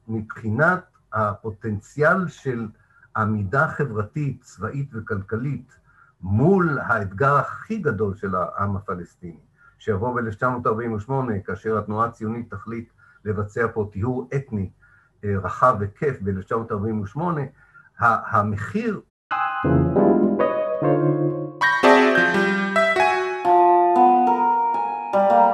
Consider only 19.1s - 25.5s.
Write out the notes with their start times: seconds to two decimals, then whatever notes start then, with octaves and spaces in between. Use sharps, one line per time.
19.31 G5 G#5 C6 D#6 E6 F#6
19.64 F2 C#3 E3 F3 A#3
19.96 G3 G#3 B3 D4 E4 F4
20.39 B4 C#5 D#5
20.82 D3 D#4 F4 C5 C#5
21.61 B5 C#6 G6 A#6
21.83 C4 F#4 G#4 D5 E5 A5
22.15 F3 G6
22.34 G3
22.76 E5
22.96 F#4 G#5
23.45 F3
23.96 B3
24.27 A#4
24.74 G#5
25.13 G3
25.30 A#3